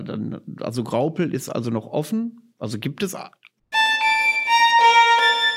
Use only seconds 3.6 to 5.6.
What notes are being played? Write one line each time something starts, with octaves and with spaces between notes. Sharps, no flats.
A5
D7
A#5
A#4
A6